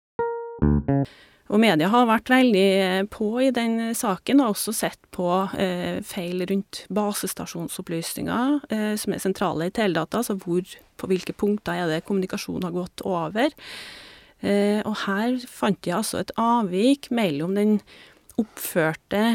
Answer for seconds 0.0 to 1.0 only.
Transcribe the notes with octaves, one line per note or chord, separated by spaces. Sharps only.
A#4
D2
C#3